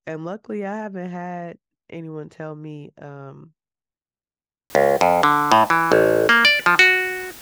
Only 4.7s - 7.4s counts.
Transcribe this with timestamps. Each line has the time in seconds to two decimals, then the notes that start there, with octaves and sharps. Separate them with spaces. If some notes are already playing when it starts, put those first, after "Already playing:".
4.75 C#2
5.01 F2
5.23 D3
5.52 A2
5.70 E3
5.92 A1
6.29 A#3
6.45 D5
6.66 F3
6.79 F#4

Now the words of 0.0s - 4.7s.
And luckily I haven't had anyone tell me um